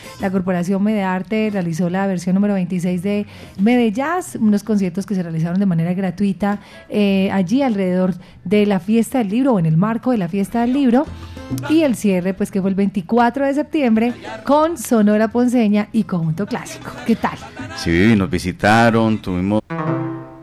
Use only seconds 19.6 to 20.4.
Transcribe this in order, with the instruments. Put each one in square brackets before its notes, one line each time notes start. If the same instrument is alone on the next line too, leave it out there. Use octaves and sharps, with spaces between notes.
[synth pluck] E3
D#3
[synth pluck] C3 [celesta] E4